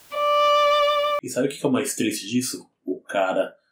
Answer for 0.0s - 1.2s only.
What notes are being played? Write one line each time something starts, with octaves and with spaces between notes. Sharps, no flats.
D5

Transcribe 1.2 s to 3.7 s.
E sabe o que é o mais triste disso? O cara